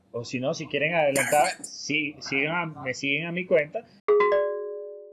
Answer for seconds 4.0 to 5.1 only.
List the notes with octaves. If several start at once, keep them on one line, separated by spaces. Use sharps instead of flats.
G#4
F#4
D5